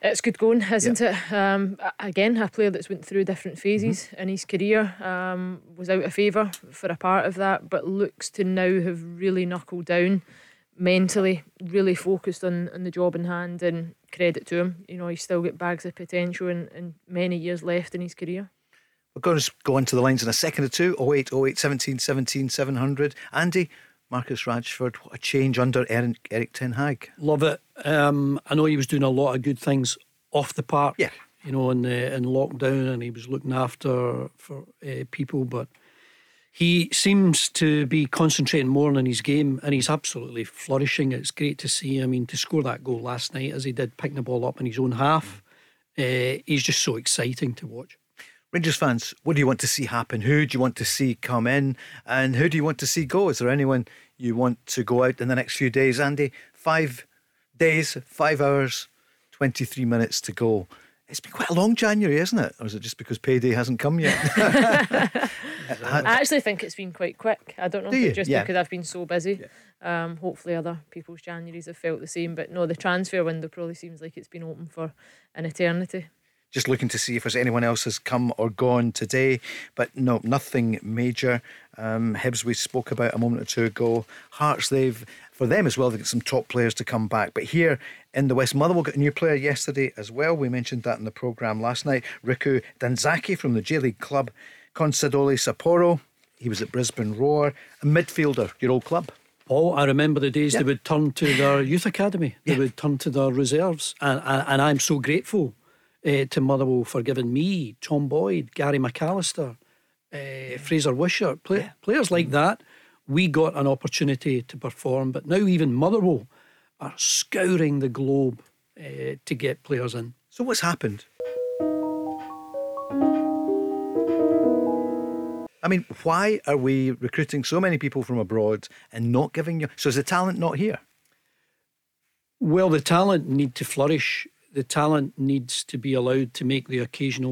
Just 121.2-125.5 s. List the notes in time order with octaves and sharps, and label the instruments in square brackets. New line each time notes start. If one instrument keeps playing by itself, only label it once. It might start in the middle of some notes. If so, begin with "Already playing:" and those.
Already playing: [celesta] B4 D#5
B4
[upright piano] D#4 [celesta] E5
[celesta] A#5
G5
C#6
C#5
C#6
[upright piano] C#4
[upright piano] D#4 [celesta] G5
[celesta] G5
G4
G5
[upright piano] E4 [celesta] A#4
[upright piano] E4
[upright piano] D#4 [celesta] A#4
[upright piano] E4
[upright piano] B3 [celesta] A#4
[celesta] G#5
E4
E4